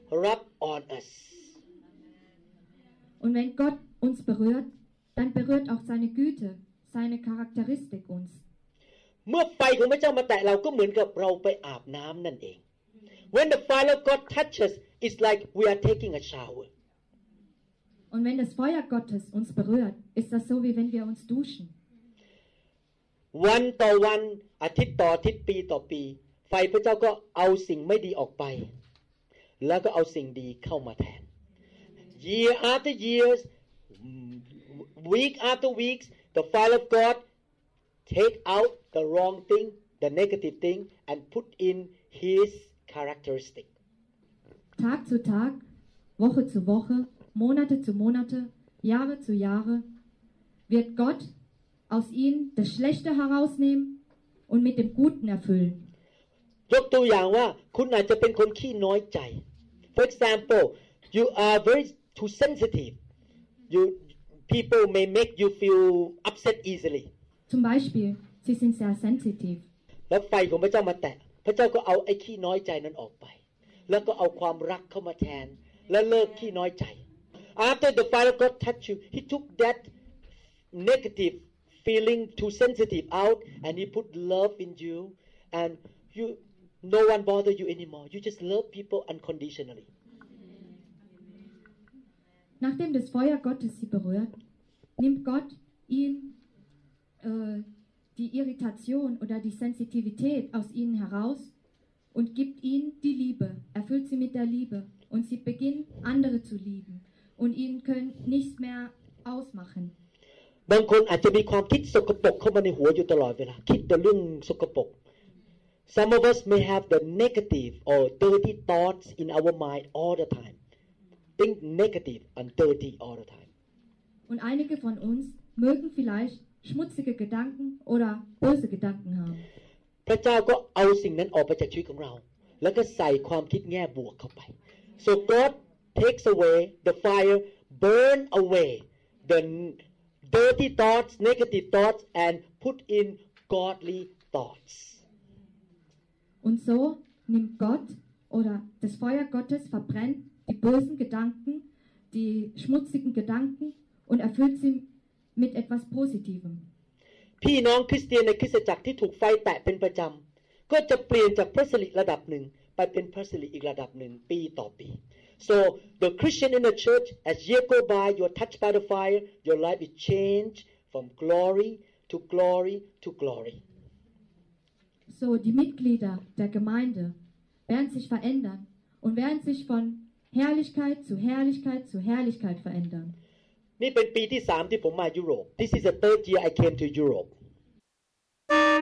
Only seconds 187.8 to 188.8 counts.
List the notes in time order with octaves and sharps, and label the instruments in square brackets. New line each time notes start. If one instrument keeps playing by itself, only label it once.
[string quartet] D#4 [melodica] D5